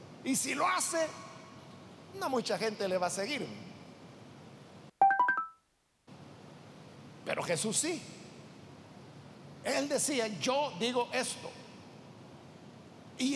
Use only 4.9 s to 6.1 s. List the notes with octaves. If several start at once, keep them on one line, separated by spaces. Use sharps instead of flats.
G5
G6
B5
G6
E6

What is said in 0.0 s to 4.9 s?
Y si lo hace, no mucha gente le va a seguir.